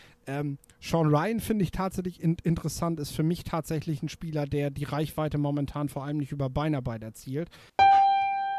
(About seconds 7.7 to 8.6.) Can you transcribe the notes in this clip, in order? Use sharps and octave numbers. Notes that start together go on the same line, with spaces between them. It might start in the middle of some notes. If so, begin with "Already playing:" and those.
G5